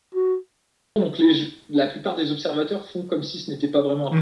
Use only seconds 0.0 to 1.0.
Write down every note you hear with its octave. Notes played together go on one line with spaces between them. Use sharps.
F#4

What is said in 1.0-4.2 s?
Donc la plupart des observateurs font comme si ce n'était pas vraiment un mhm.